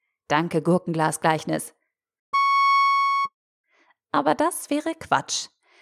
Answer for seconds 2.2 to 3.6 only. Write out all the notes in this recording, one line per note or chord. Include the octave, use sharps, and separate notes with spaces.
C#6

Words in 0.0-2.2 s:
Danke, Gurkenglasgleichnis.